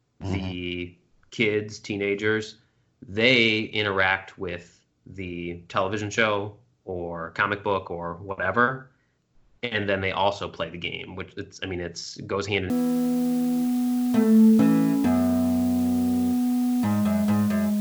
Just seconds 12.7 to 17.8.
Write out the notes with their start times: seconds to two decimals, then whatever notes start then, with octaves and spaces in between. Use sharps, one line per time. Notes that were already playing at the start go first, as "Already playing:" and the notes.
Already playing: E3 B3
14.14 A3
14.59 E3 C#4
15.04 F#2 B3
16.83 G#2 G#3
17.05 F#2
17.28 G#2
17.50 F#2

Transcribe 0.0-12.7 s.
The kids, teenagers, they interact with the television show or comic book or whatever and then they also play the game which it's i mean it's goes hand in